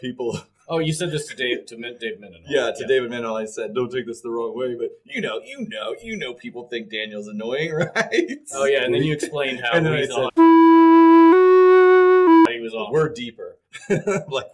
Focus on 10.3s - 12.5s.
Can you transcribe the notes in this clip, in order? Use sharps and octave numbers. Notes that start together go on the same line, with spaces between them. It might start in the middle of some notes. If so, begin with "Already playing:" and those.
E4
F#4
E4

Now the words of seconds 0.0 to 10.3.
people Oh, you said this to Dave to Min- Dave Mendenhall. yeah, to David Mendenhall, I said, "Don't take this the wrong way," but you know, you know, you know, people think Daniel's annoying, right? Oh yeah, and then you explained how And then we I thought